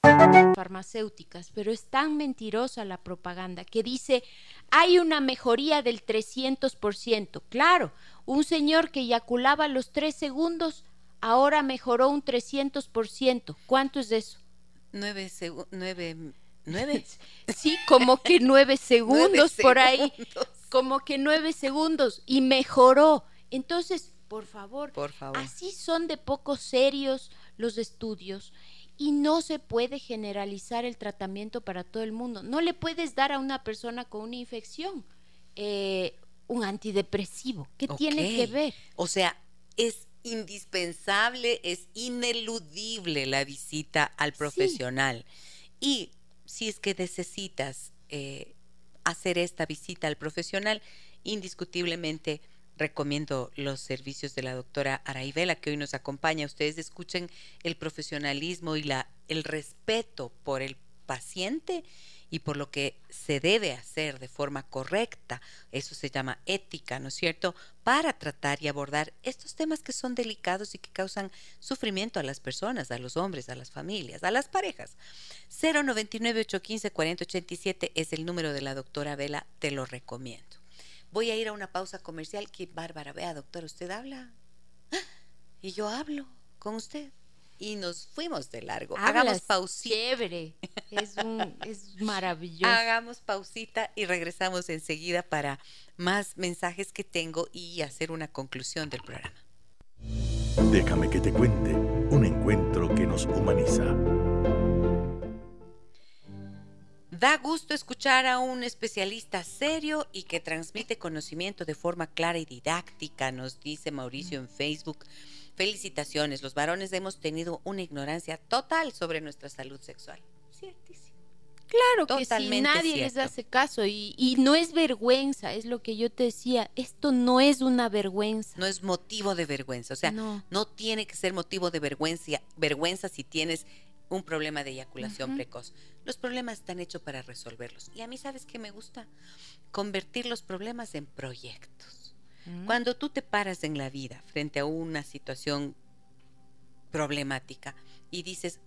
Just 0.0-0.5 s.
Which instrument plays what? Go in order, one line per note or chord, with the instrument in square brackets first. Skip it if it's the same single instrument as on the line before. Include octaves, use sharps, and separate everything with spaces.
[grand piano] D3 [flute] D5
[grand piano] F#3 [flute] E5
[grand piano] F#4 [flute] F#5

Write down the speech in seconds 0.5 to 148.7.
farmacéuticas, pero es tan mentirosa la propaganda que dice hay una mejoría del 300%. Claro, un señor que eyaculaba los tres segundos ahora mejoró un 300%. ¿Cuánto es eso? Nueve, nueve, nueve. Sí, como que nueve segundos por ahí. Como que nueve segundos y mejoró. Entonces, por favor, por favor, así son de poco serios los estudios y no se puede generalizar el tratamiento para todo el mundo. No le puedes dar a una persona con una infección eh, un antidepresivo. ¿Qué tiene que ver? O sea, es indispensable, es ineludible la visita al profesional. Y si es que necesitas eh, hacer esta visita al profesional, indiscutiblemente recomiendo los servicios de la doctora Araivela que hoy nos acompaña. Ustedes escuchen el profesionalismo y la, el respeto por el paciente y por lo que se debe hacer de forma correcta. Eso se llama ética, ¿no es cierto? Para tratar y abordar estos temas que son delicados y que causan sufrimiento a las personas, a los hombres, a las familias, a las parejas. 099 815 4087 es el número de la doctora Vela, te lo recomiendo. Voy a ir a una pausa comercial. Qué bárbara. Vea, doctor, usted habla. Y yo hablo con usted. Y nos fuimos de largo. Hagamos pausita. Chévere. Es, es maravilloso. Hagamos pausita y regresamos enseguida para más mensajes que tengo y hacer una conclusión del programa. Déjame que te cuente un encuentro que nos humaniza. Da gusto escuchar a un especialista serio y que transmite conocimiento de forma clara y didáctica, nos dice Mauricio en Facebook. Felicitaciones, los varones hemos tenido una ignorancia total sobre nuestra salud sexual. Ciertísimo. Claro que sí, nadie les hace caso y, y, no es vergüenza, es lo que yo te decía, esto no es una vergüenza. No es motivo de vergüenza, o sea, no, no tiene que ser motivo de vergüenza, vergüenza si tienes un problema de eyaculación precoz. Los problemas están hechos para resolverlos. Y a mí, ¿sabes qué me gusta? Convertir los problemas en proyectos. Mm. Cuando tú te paras en la vida frente a una situación problemática y dices,